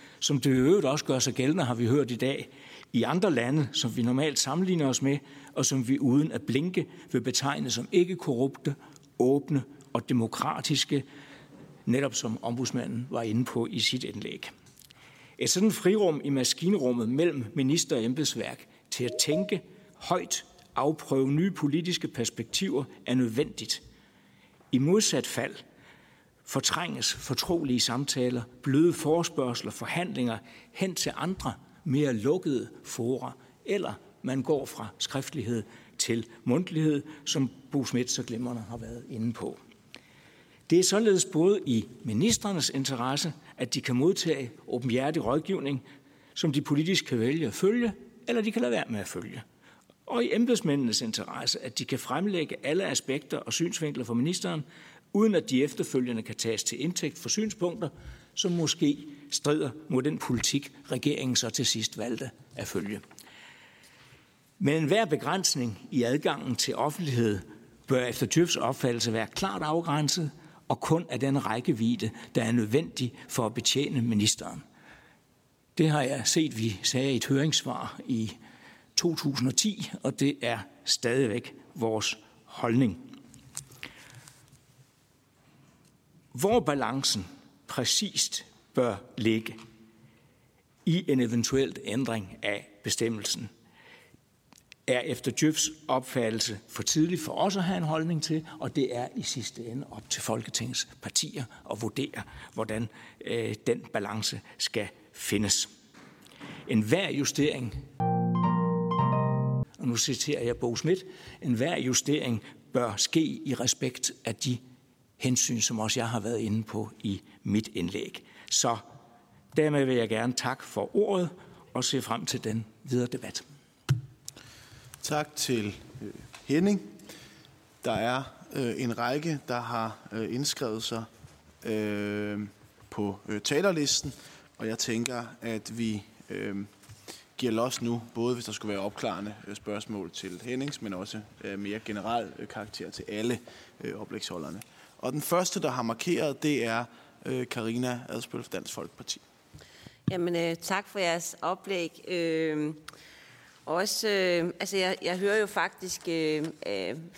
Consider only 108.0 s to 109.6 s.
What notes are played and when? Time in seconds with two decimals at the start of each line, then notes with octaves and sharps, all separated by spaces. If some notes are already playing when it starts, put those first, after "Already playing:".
Already playing: A#2 F3 A#3 C4 G5
108.35 C6
108.43 A#2 G3 A#3 A#5
108.91 C6
108.98 C3 G3 A#3 A#5
109.12 D#5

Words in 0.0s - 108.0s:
som det øvrigt også gør sig gældende, har vi hørt i dag, i andre lande, som vi normalt sammenligner os med, og som vi uden at blinke vil betegne som ikke korrupte, åbne og demokratiske netop som ombudsmanden var inde på i sit indlæg. Et sådan frirum i maskinrummet mellem minister og embedsværk til at tænke højt, afprøve nye politiske perspektiver er nødvendigt. I modsat fald fortrænges fortrolige samtaler, bløde forspørgseler, forhandlinger hen til andre mere lukkede fora, eller man går fra skriftlighed til mundtlighed, som Bo Schmidt så glimrende har været inde på. Det er således både i ministerernes interesse, at de kan modtage åbenhjertig rådgivning, som de politisk kan vælge at følge, eller de kan lade være med at følge. Og i embedsmændenes interesse, at de kan fremlægge alle aspekter og synsvinkler for ministeren, uden at de efterfølgende kan tages til indtægt for synspunkter, som måske strider mod den politik, regeringen så til sidst valgte at følge. Men enhver begrænsning i adgangen til offentlighed bør efter Djøfs opfattelse være klart afgrænset og kun af den rækkevidde, der er nødvendig for at betjene ministeren. Det har jeg set, vi sagde i et høringssvar i 2010, og det er stadigvæk vores holdning. Hvor balancen præcist bør ligge i en eventuelt ændring af bestemmelsen, er efter Djøfs opfattelse for tidligt for os at have en holdning til, og det er i sidste ende op til Folketingets partier at vurdere, hvordan øh, den balance skal findes. En hver justering,